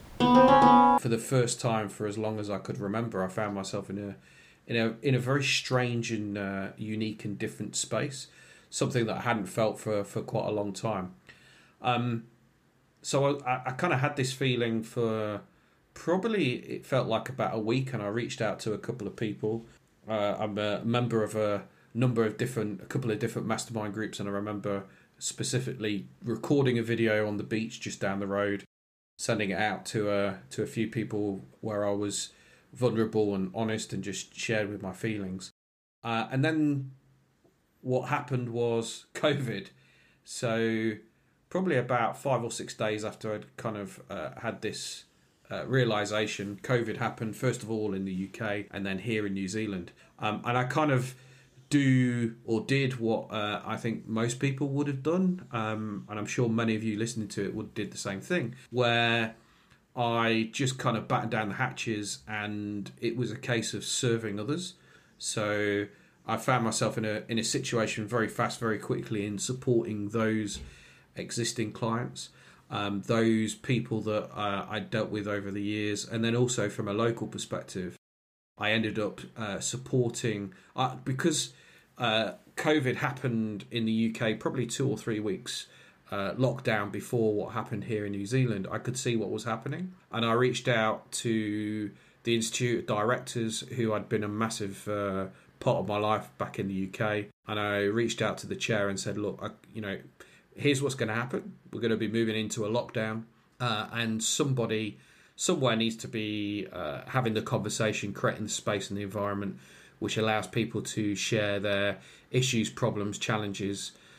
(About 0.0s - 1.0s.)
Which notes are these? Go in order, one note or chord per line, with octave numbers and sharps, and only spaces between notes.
B3
C4
C#4
B3